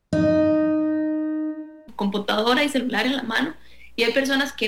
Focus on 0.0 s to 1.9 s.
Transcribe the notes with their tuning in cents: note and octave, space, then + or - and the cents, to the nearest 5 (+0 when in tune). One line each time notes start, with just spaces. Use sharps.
D#4 -10